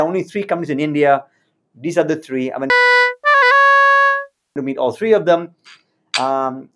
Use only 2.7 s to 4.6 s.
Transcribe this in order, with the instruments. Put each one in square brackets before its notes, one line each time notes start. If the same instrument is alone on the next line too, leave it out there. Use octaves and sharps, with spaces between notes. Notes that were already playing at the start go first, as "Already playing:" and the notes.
Already playing: [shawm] B4
D5
C#5
B4
C#5